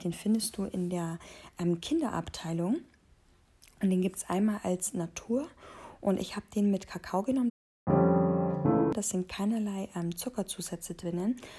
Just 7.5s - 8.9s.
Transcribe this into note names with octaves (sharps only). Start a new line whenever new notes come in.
F2 D3 G3 C#4
C#2 C#3 E3 A3 E4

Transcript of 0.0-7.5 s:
Den findest du in der ähm, Kinderabteilung. Und den gibt es einmal als Natur und ich habe den mit Kakao genommen.